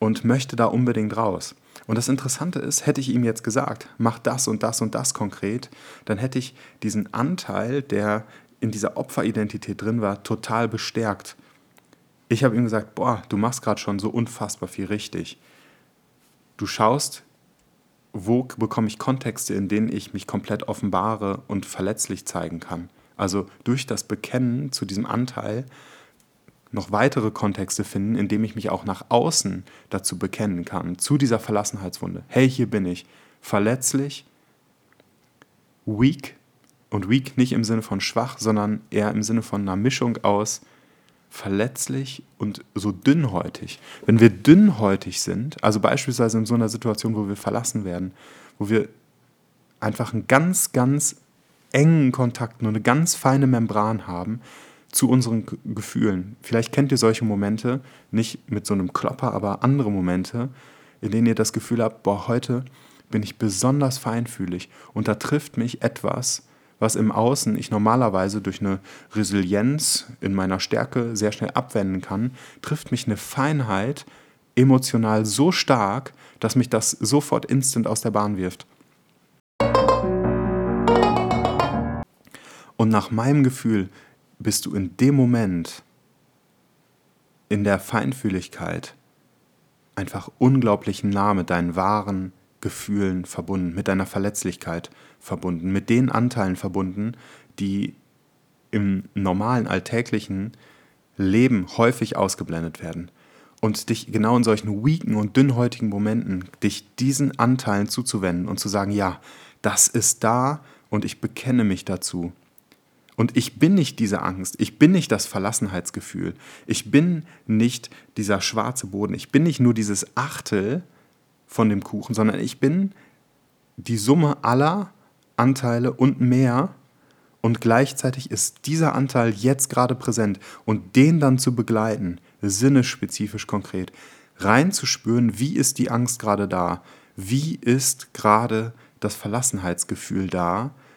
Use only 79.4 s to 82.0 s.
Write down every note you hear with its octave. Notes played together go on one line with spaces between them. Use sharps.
A#1 C#5
C5
A#1
C5
F#3
A#1
F#3
A#2
A#1 A#4
F#4
G#4
A#1
F#4
D#2 F#4
F#4
C#3
F4
D#2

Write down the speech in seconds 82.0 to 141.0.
Und nach meinem Gefühl bist du in dem Moment in der Feinfühligkeit einfach unglaublich nah mit deinen wahren Gefühlen verbunden, mit deiner Verletzlichkeit verbunden, mit den Anteilen verbunden, die im normalen alltäglichen Leben häufig ausgeblendet werden. Und dich genau in solchen weaken und dünnhäutigen Momenten, dich diesen Anteilen zuzuwenden und zu sagen, ja, das ist da und ich bekenne mich dazu. Und ich bin nicht diese Angst, ich bin nicht das Verlassenheitsgefühl, ich bin nicht dieser schwarze Boden, ich bin nicht nur dieses Achtel von dem Kuchen, sondern ich bin die Summe aller Anteile und mehr, und gleichzeitig ist dieser Anteil jetzt gerade präsent und den dann zu begleiten, sinnespezifisch konkret, reinzuspüren, wie ist die Angst gerade da, wie ist gerade das Verlassenheitsgefühl da